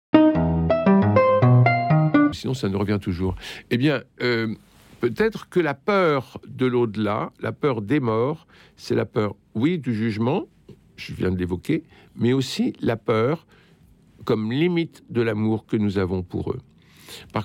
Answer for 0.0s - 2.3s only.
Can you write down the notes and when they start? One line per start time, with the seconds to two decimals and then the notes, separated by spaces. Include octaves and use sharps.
0.14 D#4
0.35 E2
0.70 E5
0.86 G3
1.02 G#2
1.16 C5
1.42 B2
1.66 F5
1.90 D#3
2.14 D4